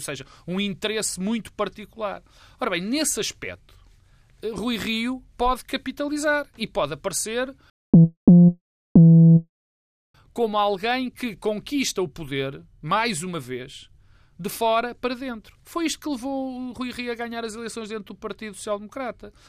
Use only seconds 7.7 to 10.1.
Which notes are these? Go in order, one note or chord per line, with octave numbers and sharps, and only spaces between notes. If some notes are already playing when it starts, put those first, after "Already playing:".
E3
F3
E3